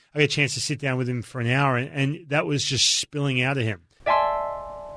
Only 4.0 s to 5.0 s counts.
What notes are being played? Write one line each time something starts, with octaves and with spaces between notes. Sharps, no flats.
D5 E5 G#5 A5 C6 E6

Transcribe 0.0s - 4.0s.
I got a chance to sit down with him for an hour, and, and that was just spilling out of him.